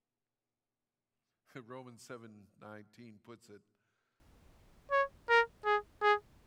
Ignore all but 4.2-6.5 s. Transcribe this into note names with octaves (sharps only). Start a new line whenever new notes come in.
C#5
A#4
G#4
G#4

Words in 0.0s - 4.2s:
Romans 7:19 puts it